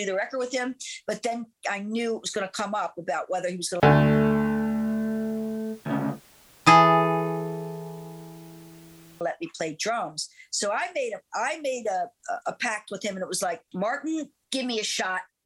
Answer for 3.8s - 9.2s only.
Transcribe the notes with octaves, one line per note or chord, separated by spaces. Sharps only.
D2 A3 G#5
D2 C#3
E3 G#4 A4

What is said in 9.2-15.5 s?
to let me play drums. So I made a I made a, a pact with him, and it was like Martin give me a shot